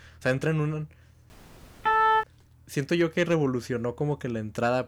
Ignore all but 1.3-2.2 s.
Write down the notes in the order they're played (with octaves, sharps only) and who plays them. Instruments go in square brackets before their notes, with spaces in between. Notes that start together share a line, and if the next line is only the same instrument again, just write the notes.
[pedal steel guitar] A4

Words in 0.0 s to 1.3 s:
O sea, entra en un.